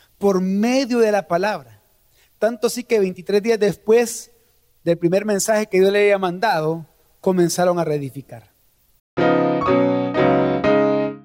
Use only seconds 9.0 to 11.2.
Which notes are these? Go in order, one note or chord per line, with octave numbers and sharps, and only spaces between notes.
C#3 F3 B3 D#4
C#6
B2 F#3 C#4 D#6
C#2 C#3 F#3 B3 D#4
C#3 G#3 D#4 D#6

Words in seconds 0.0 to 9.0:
por medio de la palabra. Tanto así que 23 días después del primer mensaje que Dios le había mandado, comenzaron a reedificar.